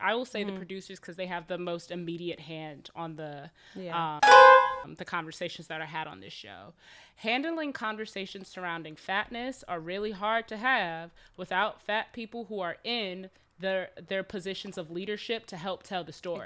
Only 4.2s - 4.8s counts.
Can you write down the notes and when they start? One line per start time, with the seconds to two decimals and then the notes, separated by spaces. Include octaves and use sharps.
4.23 G#5
4.27 B4
4.31 C5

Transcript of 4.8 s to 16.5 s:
um, the conversations that are had on this show. Handling conversations surrounding fatness are really hard to have without fat people who are in their their positions of leadership to help tell the story.